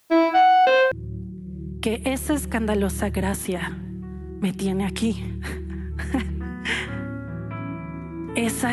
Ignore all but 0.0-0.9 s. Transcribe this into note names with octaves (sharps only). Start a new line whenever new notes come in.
E4
F#5
C5